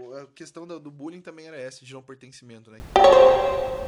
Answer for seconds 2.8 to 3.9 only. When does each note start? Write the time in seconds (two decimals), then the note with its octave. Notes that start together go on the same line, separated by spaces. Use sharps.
2.96 G4
3.04 C#5
3.12 C5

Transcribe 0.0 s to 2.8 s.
a questão do, bullying também era essa, de não pertencimento, né?